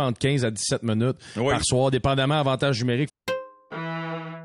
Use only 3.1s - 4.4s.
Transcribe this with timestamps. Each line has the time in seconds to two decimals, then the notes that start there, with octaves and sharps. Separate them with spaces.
3.28 C5
3.72 E3